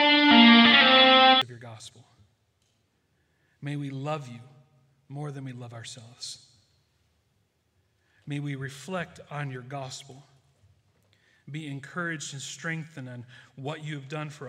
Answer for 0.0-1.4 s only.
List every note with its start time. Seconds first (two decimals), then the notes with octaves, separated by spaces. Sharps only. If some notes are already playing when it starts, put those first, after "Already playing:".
Already playing: D4
0.31 A#3
0.65 D4
0.73 C#4
0.81 C4